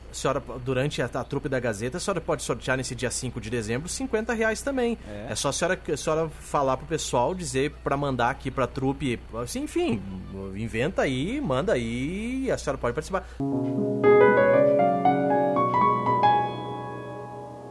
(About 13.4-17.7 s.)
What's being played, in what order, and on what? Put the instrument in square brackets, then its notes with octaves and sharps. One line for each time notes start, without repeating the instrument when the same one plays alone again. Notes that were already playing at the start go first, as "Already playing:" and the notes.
Already playing: [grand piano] C#3
B2
G#3
B2 G#4
B4
G#3
C#5
C#3 D5
F#3 F5
C#3 F#5
F#3 G#5
B2 C#6
B5
G#3 C#6
B2 B5
G#5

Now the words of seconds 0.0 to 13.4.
A senhora, durante a, a trupe da Gazeta, a senhora pode sortear nesse dia 5 de dezembro 50 reais também. É. É, só a senhora, a senhora falar pro pessoal, dizer pra mandar aqui pra trupe. Assim, enfim, inventa aí, manda aí, a senhora pode participar.